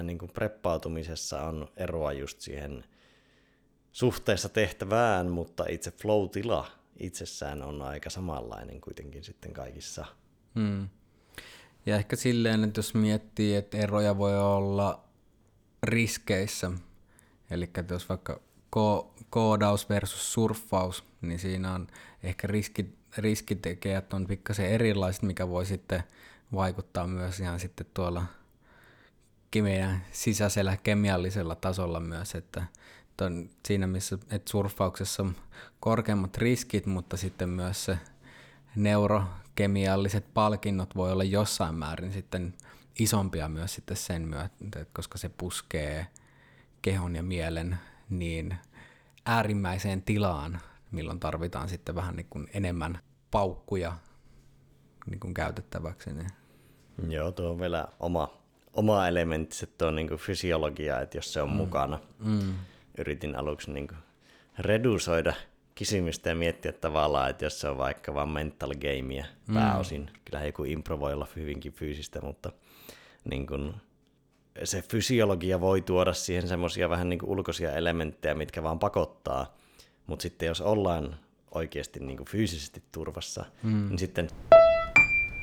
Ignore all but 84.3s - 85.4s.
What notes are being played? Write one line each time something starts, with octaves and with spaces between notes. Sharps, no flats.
E5
D7